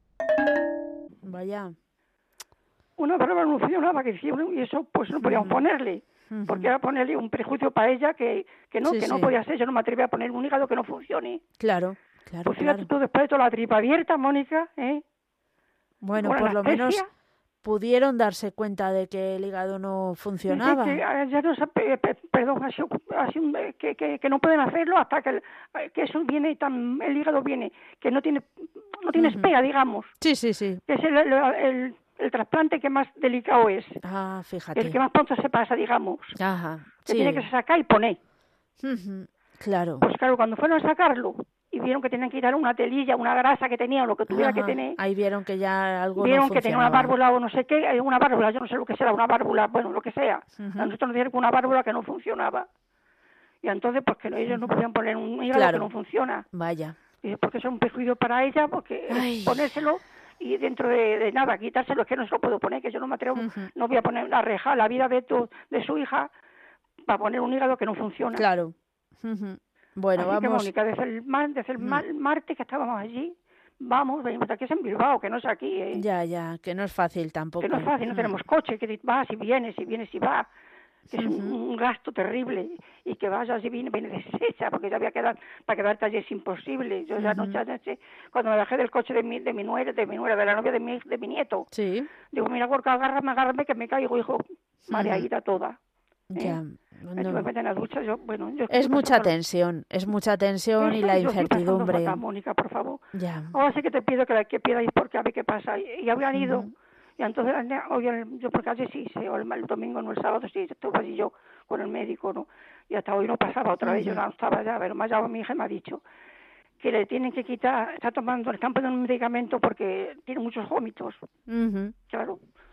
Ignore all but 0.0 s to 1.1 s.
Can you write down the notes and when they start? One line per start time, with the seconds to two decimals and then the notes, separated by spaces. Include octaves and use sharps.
0.20 E5
0.29 D#5
0.38 D4
0.47 D5
0.56 E4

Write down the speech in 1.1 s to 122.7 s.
Vaya. Una válvula no funcionaba, que hicieron, y eso pues no podíamos ponerle, porque era ponerle un prejuicio para ella que, que no, Sí, que no podía ser, yo no me atreví a poner un hígado que no funcione. Claro, claro, Pues fíjate claro. tú, después de toda la tripa abierta, Mónica, ¿eh? Bueno, por lo menos pudieron darse cuenta de que el hígado no funcionaba. Que, ah, ya no pe- perdón, sido un- eh, que, que, que no pueden hacerlo hasta que, el- eh, que eso viene tan, el hígado viene, que no tiene, no tiene espera, digamos, Sí, sí, sí. que es el, el, el- el trasplante que más delicado es, Ah, fíjate. el que más pronto se pasa, digamos, Ajá. que Sí. tiene que sacar y poner. Ujú, Claro. Pues claro, cuando fueron a sacarlo vieron que tenían que quitar una telilla, una grasa que tenía o lo que tuviera que tener, Ahí vieron que ya algo vieron no que tenía una válvula o no sé qué, eh, una válvula, yo no sé lo que será, una válvula, bueno, lo que sea. A nosotros nos dijeron que una válvula que no funcionaba. Y entonces, pues que ellos no podían poner un hígado Claro. que no funciona. Vaya. Y porque eso es un perjuicio para ella, porque Ay. ponérselo y dentro de, de nada, quitárselo, es que no se lo puedo poner, que yo no me atrevo, no voy a poner la reja, la vida de, tu, de su hija, para poner un hígado que no funciona. Claro. Bueno, Así que, vamos. Mónica, desde el, desde el mar- martes que estábamos allí, vamos, venimos aquí es en Bilbao, que no es aquí, ¿eh? Ya, ya, que no es fácil tampoco. que no es fácil, no Mm. tenemos coche, que vas y vienes y vienes y vas, que es un, un gasto terrible y que vayas y vienes, vienes deshecha, porque ya había quedado, para quedarte allí es imposible. Yo ya no sé, anoche, cuando me bajé del coche de mi, de mi nuera, de mi nuera, de la novia de mi, de mi nieto, Sí, digo, mira, Gorka, agárrame, agárrame, que me caigo, hijo, mareadita toda. Ya. ¿eh? no. Me meten en la ducha, yo, bueno, yo Es mucha tensión, es mucha tensión y la incertidumbre. fatal, Mónica, por favor. Ya. Ahora sí que te pido que la que pidáis porque a ver qué pasa. Y, y habían ido Y entonces, hoy el- yo por casi sí, sí, o el, el domingo, no el sábado, sí, estuve allí yo con el médico, ¿no? Y hasta hoy no pasaba otra vez, yo no estaba ya, pero ha llamado mi hija me ha dicho que le tienen que quitar, está tomando el campo de un medicamento porque tiene muchos vómitos, Ujú. claro.